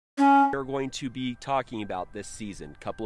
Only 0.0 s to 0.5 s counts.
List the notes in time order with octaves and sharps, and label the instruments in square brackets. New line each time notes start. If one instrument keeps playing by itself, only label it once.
[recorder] C#4